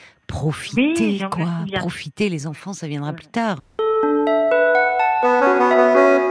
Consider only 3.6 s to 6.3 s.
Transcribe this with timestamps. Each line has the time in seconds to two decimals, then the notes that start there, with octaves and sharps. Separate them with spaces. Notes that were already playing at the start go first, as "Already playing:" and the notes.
3.79 A4
4.03 D4
4.27 E5
4.51 B4
4.75 F#5
4.99 A5
5.23 B3 B4
5.41 C#4
5.47 F#4
5.59 B3
5.71 E5
5.77 B3
5.95 C#4 F#4